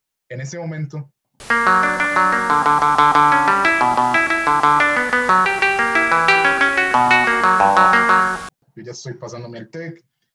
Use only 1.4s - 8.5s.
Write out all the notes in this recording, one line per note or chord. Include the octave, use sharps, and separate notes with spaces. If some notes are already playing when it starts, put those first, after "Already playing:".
A#3
F#3
D4
D4
F#3
A#3
D3
D3
D3
D3
D3
C#4
G3
E4
B2
B2
E4
E4
D3
D3
D4
B3
B3
F#3
G4
G4
A#3
E4
E3
G4
C#4
C#4
F#4
B2
F#4
A#3
F#3
G2
F#3
A#3
F#3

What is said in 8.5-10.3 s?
yo ya estoy pasándome el TEC